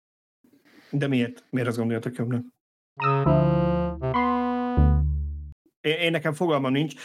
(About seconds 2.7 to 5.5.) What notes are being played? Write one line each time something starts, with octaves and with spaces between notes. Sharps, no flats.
C#3 A#5 D#6 E6
D2 F3 E4
C3
B3 B5 C6
D2